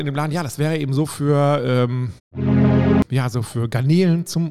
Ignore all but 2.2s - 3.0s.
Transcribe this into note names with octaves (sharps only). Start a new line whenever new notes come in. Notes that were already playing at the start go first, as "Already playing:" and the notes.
F2 C3 G#3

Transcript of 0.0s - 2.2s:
in dem Laden, ja, das wäre eben so für, ähm,